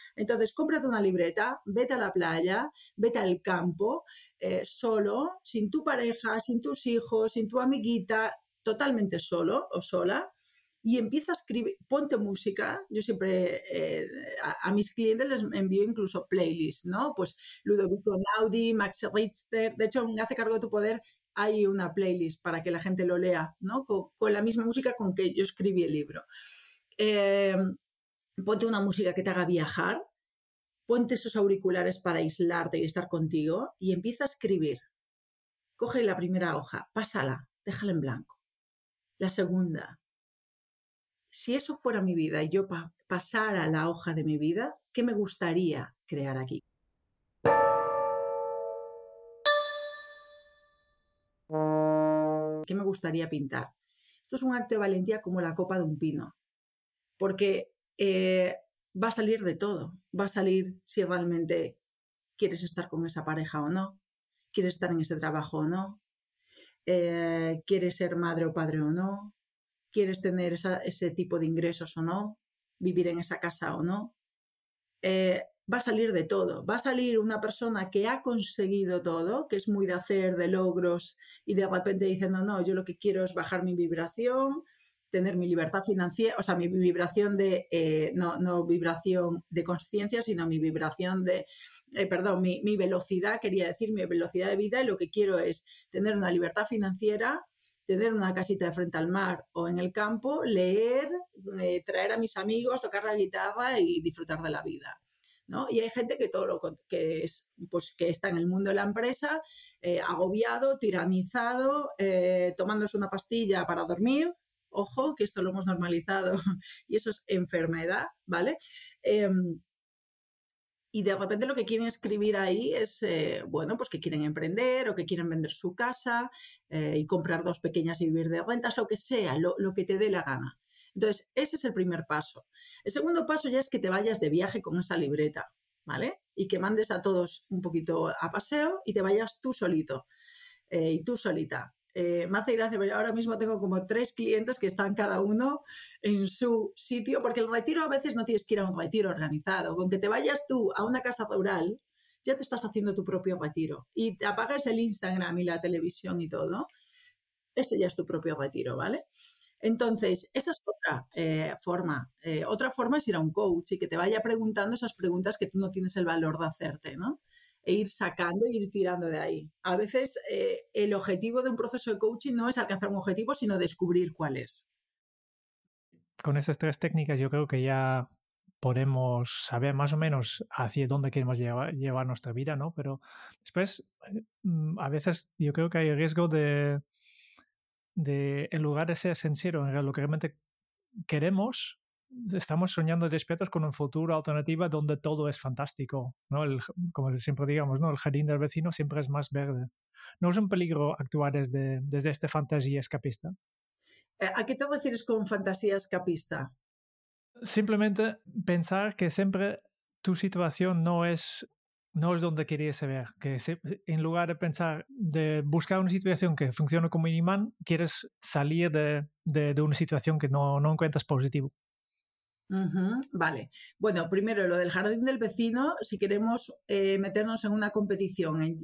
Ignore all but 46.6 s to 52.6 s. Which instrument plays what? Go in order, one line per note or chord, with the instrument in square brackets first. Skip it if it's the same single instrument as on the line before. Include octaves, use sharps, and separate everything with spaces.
[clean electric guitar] A#4 C#5 D5 E5 A5
[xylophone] D5 D6 A6
[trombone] D#3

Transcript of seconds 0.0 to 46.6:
Entonces, cómprate una libreta, vete a la playa, vete al campo, eh, solo, sin tu pareja, sin tus hijos, sin tu amiguita, totalmente solo o sola, y empieza a escribir, ponte música. Yo siempre eh, a, mis clientes les envío incluso playlists, ¿no? Pues Ludovico Naudi, Max Richter. De hecho, me hace cargo de tu poder. Hay una playlist para que la gente lo lea, ¿no? Con, la misma música con que yo escribí el libro. Eh, ponte una música que te haga viajar. Ponte esos auriculares para aislarte y estar contigo y empieza a escribir. Coge la primera hoja, pásala, déjala en blanco. La segunda, si eso fuera mi vida y yo pasara la hoja de mi vida, ¿qué me gustaría crear aquí?